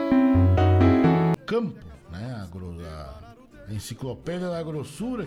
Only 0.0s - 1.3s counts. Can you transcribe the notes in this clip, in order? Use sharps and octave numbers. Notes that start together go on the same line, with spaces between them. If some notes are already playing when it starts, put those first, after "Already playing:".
Already playing: C#4 E4
C4
F#2
F#2 D#4 F#4
C4 E4 G#4
E3 F#4 A4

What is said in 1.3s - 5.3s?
campo, né? A, a enciclopédia da grossura,